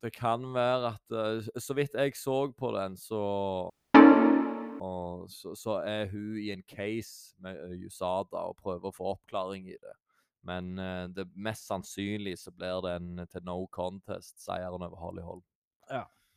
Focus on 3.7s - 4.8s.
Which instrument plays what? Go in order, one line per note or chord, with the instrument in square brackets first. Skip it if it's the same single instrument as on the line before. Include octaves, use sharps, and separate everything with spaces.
[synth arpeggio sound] A#3 C#4 D#4 F4 A4 D5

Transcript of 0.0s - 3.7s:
Det kan være at uh, Så vidt jeg så på den, så,